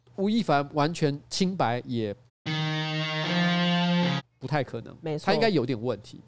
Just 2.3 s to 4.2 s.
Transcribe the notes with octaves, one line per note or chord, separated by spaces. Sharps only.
D#3
F3
C#3